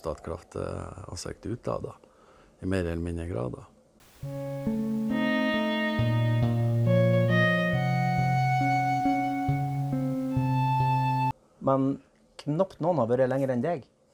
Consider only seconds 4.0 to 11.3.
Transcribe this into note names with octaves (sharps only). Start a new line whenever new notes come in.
C#3 C#4
A3
C4 D#4
A3
A#2
A#2
F3 C#5
F3 D#5
C3 F#5
C3
C#4
C#4
C#3
C4
C3 A5
C3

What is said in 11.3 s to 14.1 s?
Men knapt noen har vært lenger enn deg